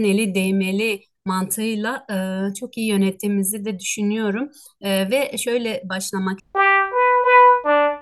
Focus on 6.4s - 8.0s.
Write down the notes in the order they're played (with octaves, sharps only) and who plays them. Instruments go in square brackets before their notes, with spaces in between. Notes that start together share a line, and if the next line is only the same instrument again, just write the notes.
[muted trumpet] G4
B4
B4
D4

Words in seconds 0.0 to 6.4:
eli değmeli mantığıyla e, çok iyi yönettiğimizi de düşünüyorum. E, ve şöyle başlamak